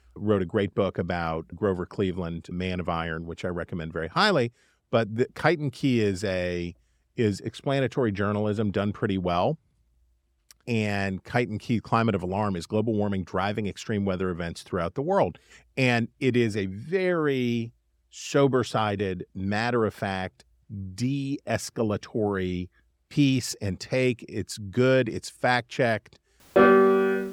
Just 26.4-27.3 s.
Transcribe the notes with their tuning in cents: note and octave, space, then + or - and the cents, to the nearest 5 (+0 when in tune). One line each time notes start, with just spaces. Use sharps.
G3 -25 B3 -40